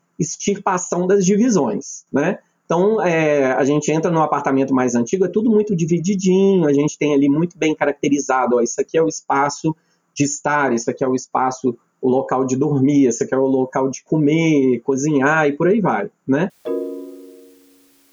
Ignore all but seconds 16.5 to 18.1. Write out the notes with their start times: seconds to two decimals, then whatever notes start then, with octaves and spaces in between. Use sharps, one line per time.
16.65 C#4 F4 F#4 A#4 B4 D#5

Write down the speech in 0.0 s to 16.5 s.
extirpação das divisões, né? Então, é, a gente entra num apartamento mais antigo, é tudo muito divididinho, a gente tem ali muito bem caracterizado, ó, isso aqui é o espaço de estar, isso aqui é o espaço, o local de dormir, isso aqui é o local de comer, cozinhar e por aí vai, né?